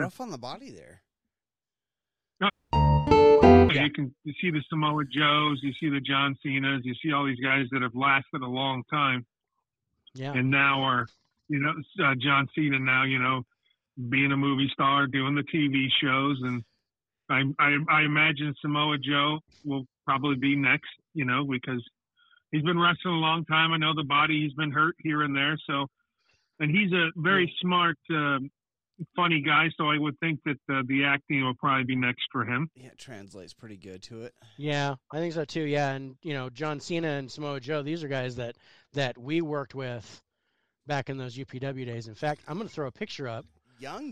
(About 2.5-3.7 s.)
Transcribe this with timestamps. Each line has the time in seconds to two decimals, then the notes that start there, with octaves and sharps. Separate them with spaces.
2.73 D2 A#5
3.07 D4 A4
3.42 F2 E3 B3 G4 F5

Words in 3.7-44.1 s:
Yeah. you can you see the Samoa Joes, you see the John Cena's, you see all these guys that have lasted a long time. Yeah. and now are you know uh, John Cena now you know being a movie star doing the TV shows and I, I I imagine Samoa Joe will probably be next you know because he's been wrestling a long time I know the body he's been hurt here and there so and he's a very smart uh, funny guy so I would think that uh, the acting will probably be next for him Yeah, it translates pretty good to it. Yeah, I think so too. Yeah, and you know, John Cena and Samoa Joe, these are guys that that we worked with back in those UPW days. In fact, I'm going to throw a picture up. Young